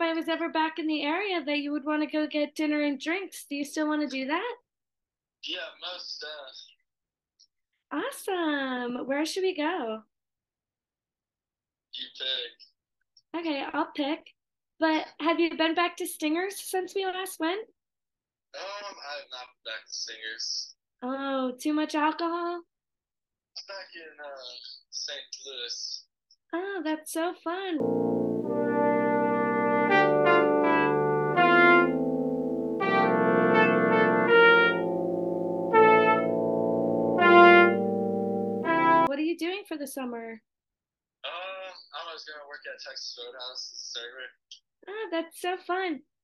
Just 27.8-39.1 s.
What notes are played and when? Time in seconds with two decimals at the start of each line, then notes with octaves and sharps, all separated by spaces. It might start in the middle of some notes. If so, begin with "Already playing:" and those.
Already playing: A#1 A#2 A3 C4
28.42 C2 A#2 G3 D4
29.89 D2 D3 G3 D4 G4
30.25 F4
30.62 E4
31.35 E2 E3 A3 C4 F4
32.81 C2 A#2 F3 A3 D4 G4
33.54 A4
33.90 A4
34.27 A1 A2 F3 A#4
35.73 A#1 A2 E3 A3 A4
37.19 A2 G3 A#3 F4
38.65 D2 C3 F3 C4 E4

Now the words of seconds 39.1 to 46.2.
What are you doing for the summer? Um, I was gonna work at Texas Roadhouse as a server. Oh, that's so fun.